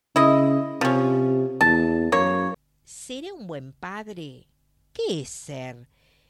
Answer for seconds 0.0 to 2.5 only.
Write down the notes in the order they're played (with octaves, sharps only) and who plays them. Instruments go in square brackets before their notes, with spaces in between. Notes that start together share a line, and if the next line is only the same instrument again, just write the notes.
[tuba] C#3 [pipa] E4 D#5
[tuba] C3 [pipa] F3 C#4
[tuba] E2 [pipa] A5
[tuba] F#2 [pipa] A#3 C#5